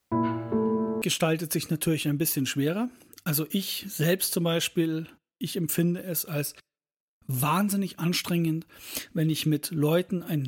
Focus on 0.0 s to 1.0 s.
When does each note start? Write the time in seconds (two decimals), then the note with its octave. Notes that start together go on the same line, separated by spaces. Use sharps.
0.12 A#2 E4
0.52 A3